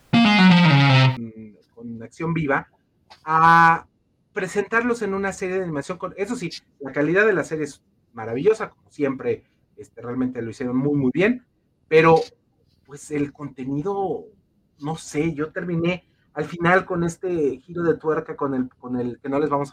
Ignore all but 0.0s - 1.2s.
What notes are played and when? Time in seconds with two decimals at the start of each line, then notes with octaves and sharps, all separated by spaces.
0.14 A#3
0.26 G#3
0.38 F#3
0.50 F3
0.65 D#3
0.70 C#3
0.89 C3